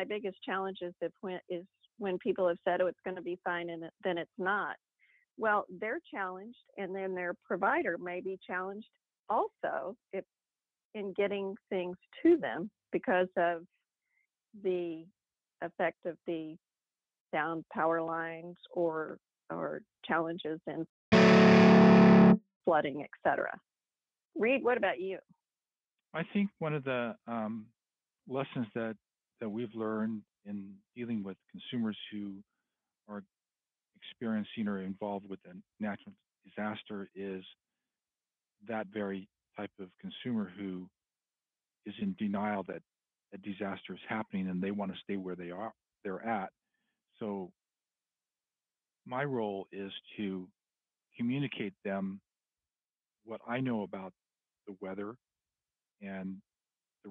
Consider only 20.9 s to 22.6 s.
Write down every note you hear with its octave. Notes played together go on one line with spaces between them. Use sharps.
F#3 A3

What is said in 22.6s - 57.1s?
flooding, etc. Reed, what about you? I think one of the um, lessons that that we've learned in dealing with consumers who are experiencing or involved with a natural disaster is that very type of consumer who is in denial that a disaster is happening and they want to stay where they are they're at. So my role is to communicate them what I know about the weather and the